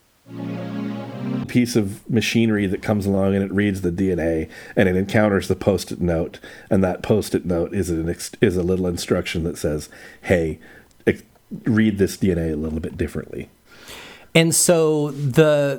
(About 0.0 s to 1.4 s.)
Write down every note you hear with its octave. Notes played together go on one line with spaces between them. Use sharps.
A#2 F3 G#3 C#4
A#2 G#3
C3 G3 A#3 C4